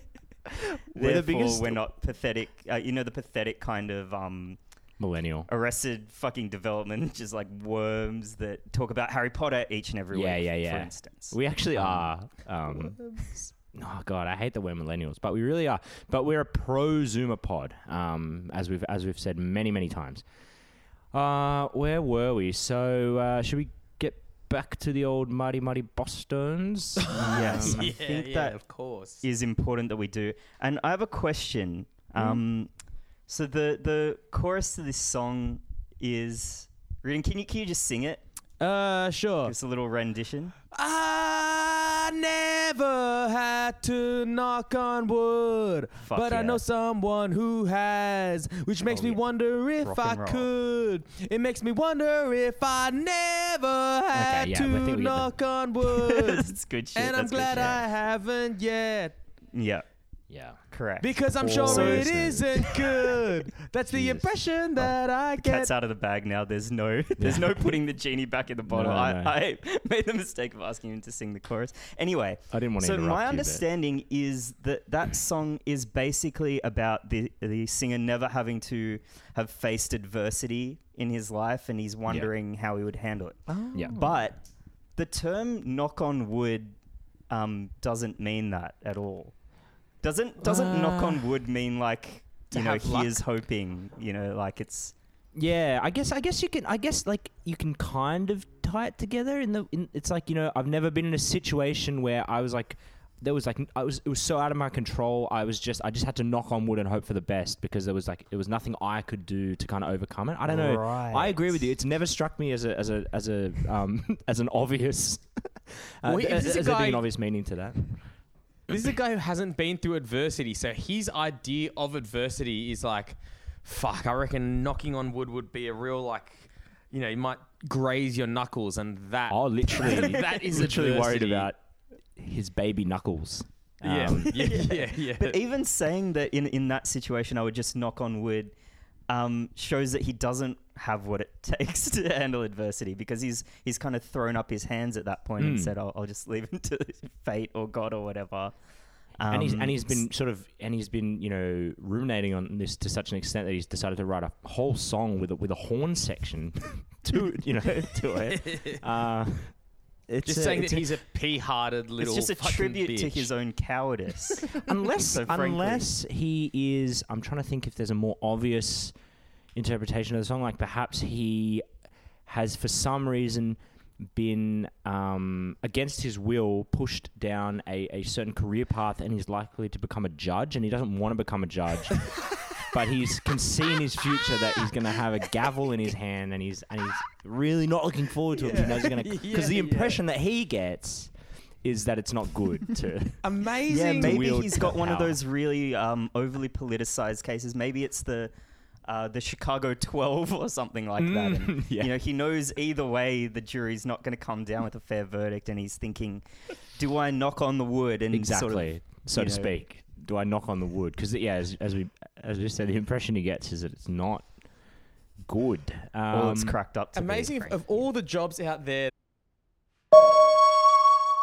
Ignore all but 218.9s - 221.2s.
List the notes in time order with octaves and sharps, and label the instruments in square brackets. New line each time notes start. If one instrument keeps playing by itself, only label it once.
[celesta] D#5 [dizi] C#6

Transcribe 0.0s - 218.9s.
We're the therefore biggest- we're not pathetic. Uh, you know the pathetic kind of um, Millennial. arrested fucking development, just like worms that talk about Harry Potter each and every Yeah, week. yeah, yeah. yeah. For instance, We actually are. Um, oh god, I hate that we're millennials, but we really are. But we're a pro Zoomer pod, um, as we've as we've said many many times. Uh, where were we? So uh, should we get back to the old muddy muddy Bosstones? yes, I yeah, think yeah, that of course. is important that we do. And I have a question Um, so the the chorus to this song is. Reardon, can you can you just sing it? Uh, sure. Give us a little rendition. I never had to knock on wood, Fuck but I know someone who has, which makes Oh, me yeah. wonder if Rock I could. It makes me wonder if I never had yeah, think we to knock on wood. That's good shit. and I'm glad. I haven't yet. Yeah, Yeah. correct. Because I'm sure So- it isn't good. That's the Jesus. impression that I get. Cat's out of the bag now. There's no, there's no putting the genie back in the bottle. No, I, no. I made the mistake of asking him to sing the chorus. Anyway, I didn't want to So interrupt my you, but- understanding is that that song is basically about the the singer never having to have faced adversity in his life, and he's wondering how he would handle it. Yeah. But the term "knock on wood" um, doesn't mean that at all. Doesn't doesn't Uh, knock on wood mean like you know he luck? is hoping you know like it's Yeah, I guess I guess you can I guess like you can kind of tie it together in the in, it's like, you know, I've never been in a situation where I was like there was like I was it was so out of my control. I was just I just had to knock on wood and hope for the best because there was like there was nothing I could do to kind of overcome it. I don't know. Right. I agree with you. It's never struck me as a as a as a um as an obvious uh, Wait, as, is this as there being an obvious meaning to that. This is a guy who hasn't been through adversity, so his idea of adversity is like, fuck. I reckon knocking on wood would be a real like, you know, you might graze your knuckles, and that. Oh, literally that is literally worried about his baby knuckles. Yeah, Um, yeah, yeah, yeah. But even saying that in in that situation, I would just knock on wood, um, shows that he doesn't have what it takes to handle adversity because he's he's kind of thrown up his hands at that point and Mm. said, "I'll, I'll just leave him to fate or God or whatever." and he's Um, and he's been sort of and he's been you know ruminating on this to such an extent that he's decided to write a whole song with a, with a horn section to you know to it. Uh, it's just a- saying it's that a- he's a pea-hearted little. It's just a fucking tribute to his own cowardice. unless So unless he is. I'm trying to think if there's a more obvious interpretation of the song. Like perhaps he has for some reason been um, against his will pushed down a, a certain career path and he's likely to become a judge and he doesn't want to become a judge but he's can see in his future that he's going to have a gavel in his hand and he's and he's really not looking forward to it. He knows he's going to because the Yeah, impression that he gets is that it's not good to yeah, Amazing. maybe wield he's got one of those really um, overly politicized cases. Maybe it's the uh, the Chicago Twelve or something like that. And, Mm, yeah. You know, he knows either way the jury's not going to come down with a fair verdict, and he's thinking, "Do I knock on the wood and exactly sort of, so to know- speak do i knock on the wood? Because yeah as, as we as we said the impression he gets is that it's not good. Well, it's Um, cracked up to be, Amazing if, of all the jobs out there